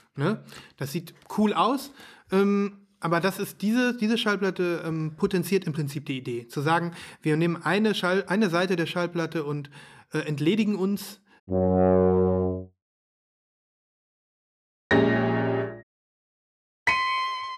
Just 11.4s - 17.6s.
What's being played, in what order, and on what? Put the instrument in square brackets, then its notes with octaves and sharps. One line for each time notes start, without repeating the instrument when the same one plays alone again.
[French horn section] F#2
[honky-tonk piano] A#1 A#2 G#3 C#4 G4 A#6
[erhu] C6 [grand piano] B6 C#7 D#7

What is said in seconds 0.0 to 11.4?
Ne? Das sieht cool aus. Ähm, aber das ist diese, diese Schallplatte ähm, potenziert im Prinzip die Idee. Zu sagen, wir nehmen eine, Schall, eine Seite der Schallplatte und äh, entledigen uns